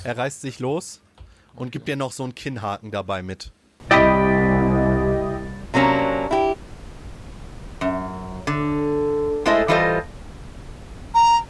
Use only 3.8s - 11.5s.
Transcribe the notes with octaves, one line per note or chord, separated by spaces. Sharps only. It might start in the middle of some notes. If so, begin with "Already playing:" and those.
C2 E4 G4 D5 D#5 G5 B5
C3 F#3 A#3 C#4 D4
E4 G4
F#2
D3
G#3 A3 E4 A4 C5 D#5
E3 G3 F4 A4 C5 D#5
A#5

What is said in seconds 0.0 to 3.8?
Er reißt sich los und gibt dir noch so einen Kinnhaken dabei mit.